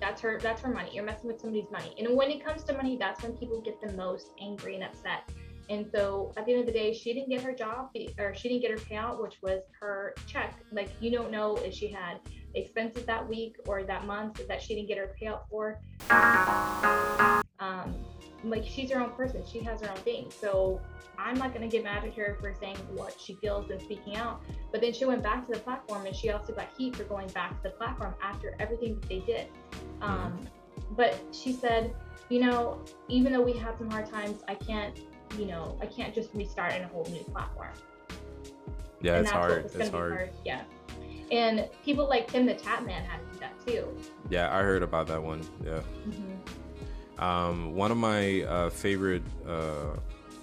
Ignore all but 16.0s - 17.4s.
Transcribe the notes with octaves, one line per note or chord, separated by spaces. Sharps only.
G#2 F#3 A#3
A#3
F#3
G#2 F#3
F#2 F3 G#3
A#2 F3 G#3